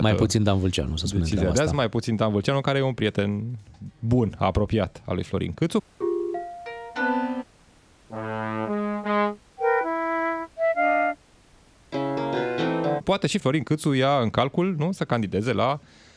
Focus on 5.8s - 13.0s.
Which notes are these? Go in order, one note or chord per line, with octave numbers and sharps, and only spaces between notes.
F4 G4 G#4
F5
A#4
B3 C4 D4 A4 B4
A2
G#3
G#3
A#4 B4 G5
E4
E5
D4 D#5 F5
C#3 E4
A#3
B2 F4 B4
E3 A3 C4 D#4
D3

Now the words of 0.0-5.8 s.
Mai puțin Dan Vâlceanu, să spunem decizia treaba de azi, asta. mai puțin Dan Vâlceanu, care e un prieten bun, apropiat al lui Florin Câțu.